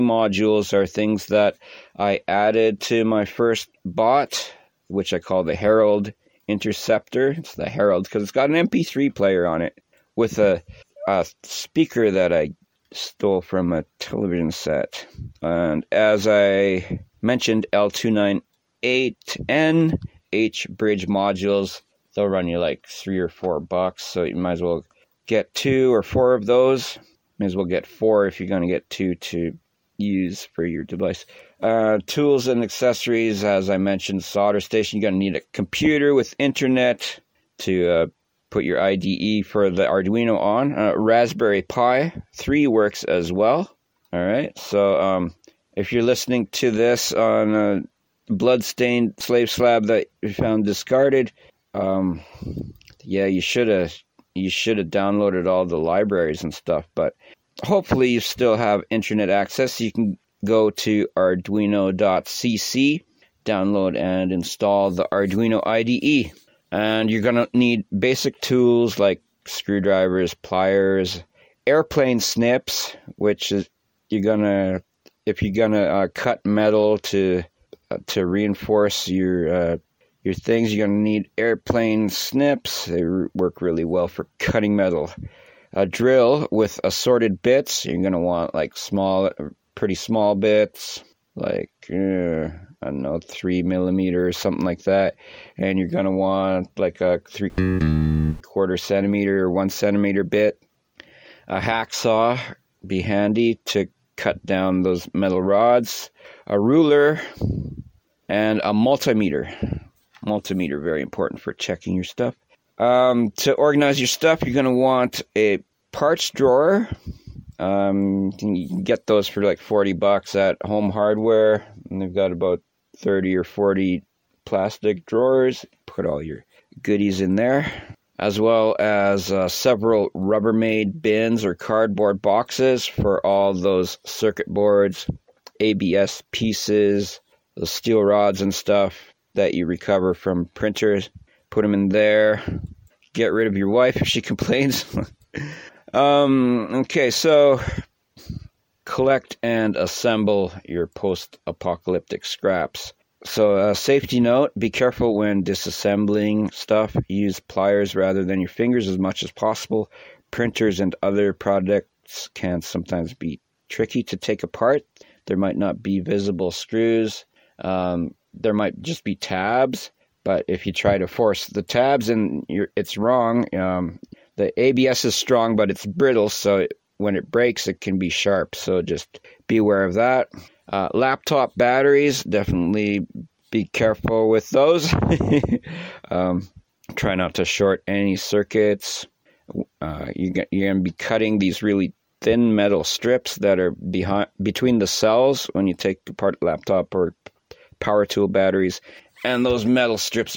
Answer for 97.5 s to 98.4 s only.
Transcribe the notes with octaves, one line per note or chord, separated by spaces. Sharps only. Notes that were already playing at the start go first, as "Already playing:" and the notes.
F#2
D#2